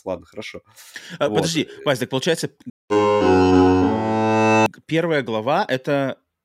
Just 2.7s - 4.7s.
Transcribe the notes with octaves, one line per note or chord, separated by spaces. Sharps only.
G#2
F#2
F#2
A2